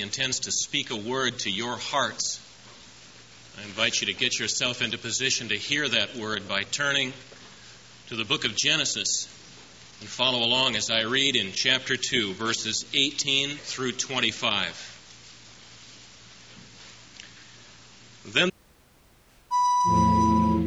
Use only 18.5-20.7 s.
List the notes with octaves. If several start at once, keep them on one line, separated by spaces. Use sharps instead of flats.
B5
E2 A2 F3